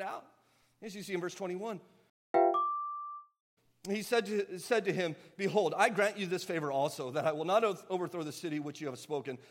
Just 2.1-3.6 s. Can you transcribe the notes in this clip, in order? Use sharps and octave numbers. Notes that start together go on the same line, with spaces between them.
F4 G4 B4 E5 F5 G5
D6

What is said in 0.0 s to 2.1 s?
out. As you see in verse 21,